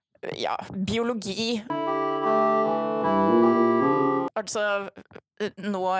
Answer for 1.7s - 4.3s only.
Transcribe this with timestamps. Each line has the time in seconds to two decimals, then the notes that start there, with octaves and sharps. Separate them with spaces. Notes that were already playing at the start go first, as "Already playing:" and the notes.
Already playing: D3 E4
1.86 G4
2.25 A3
2.65 E3
3.03 G2 E4
3.29 A#2
3.42 G4
3.54 A#2
3.80 C#3 F3
3.92 D3
3.99 C#3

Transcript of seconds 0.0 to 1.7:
ja, biologi.